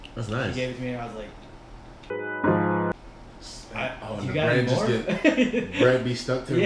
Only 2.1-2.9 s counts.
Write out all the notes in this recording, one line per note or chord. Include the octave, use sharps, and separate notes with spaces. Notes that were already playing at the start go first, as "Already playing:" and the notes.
Already playing: G#2 F#3 G#4 B4
G#2 F3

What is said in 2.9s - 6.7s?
I, Oh, and "You the got bread any just get bread be stuck to the